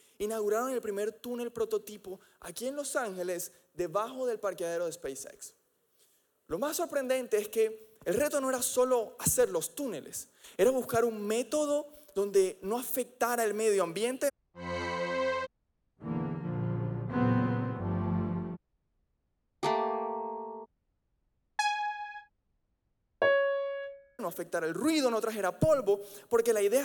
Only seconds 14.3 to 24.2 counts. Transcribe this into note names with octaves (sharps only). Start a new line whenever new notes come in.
F2 C5 B5 B6 C#7
C5
A#1 E2 D3 E3 A#3
A#1 F#2 D3 F3
E2 A#2 C#3 F#3 B3 C4
G1 G2 F3 G3 A3
A3 A#3 G4
G#5
C#5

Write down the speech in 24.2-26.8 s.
no afectara el ruido, no trajera polvo, porque la idea